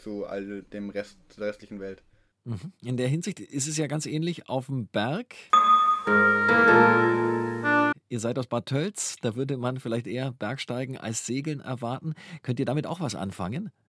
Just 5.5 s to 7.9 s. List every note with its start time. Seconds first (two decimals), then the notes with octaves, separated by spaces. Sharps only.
5.53 D#6
6.07 G#2 A#4
6.48 E3 A#3 E4
6.68 A#2 G#3 A4
7.64 D4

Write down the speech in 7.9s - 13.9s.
Ihr seid aus Bad Tölz, da würde man vielleicht eher Bergsteigen als Segeln erwarten. Könnt ihr damit auch was anfangen?